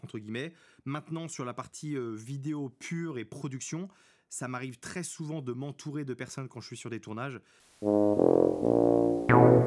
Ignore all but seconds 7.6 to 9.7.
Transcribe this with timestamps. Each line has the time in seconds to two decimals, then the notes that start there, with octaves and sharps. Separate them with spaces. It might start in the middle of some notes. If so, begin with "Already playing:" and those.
7.83 G#2
8.16 F1
8.61 A#1
9.29 A1 B2